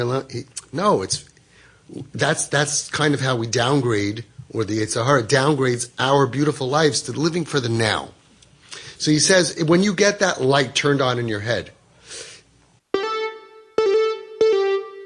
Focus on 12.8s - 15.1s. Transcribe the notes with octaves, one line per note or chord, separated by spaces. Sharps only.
G4
A4
A4
G4
A4
A4
G4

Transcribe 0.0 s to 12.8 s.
Uh, no, it's, that's, that's kind of how we downgrade, or the Yetzer Hara downgrades our beautiful lives to living for the now. So he says, when you get that light turned on in your head,